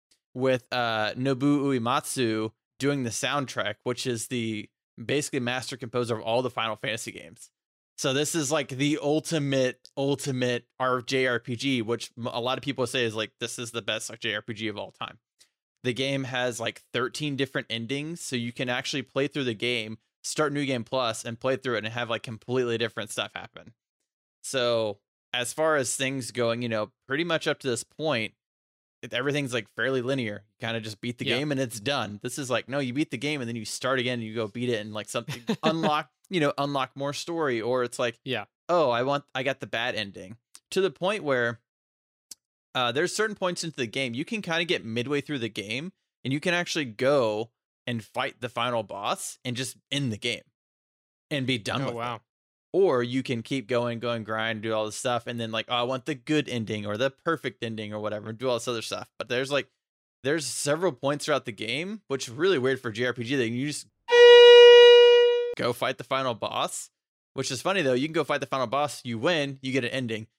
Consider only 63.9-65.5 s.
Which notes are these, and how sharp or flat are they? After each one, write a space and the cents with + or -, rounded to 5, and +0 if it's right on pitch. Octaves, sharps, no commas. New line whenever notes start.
B4 -45